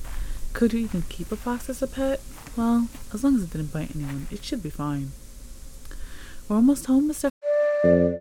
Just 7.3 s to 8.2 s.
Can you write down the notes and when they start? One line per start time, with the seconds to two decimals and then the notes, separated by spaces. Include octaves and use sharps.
7.44 D5
7.84 F2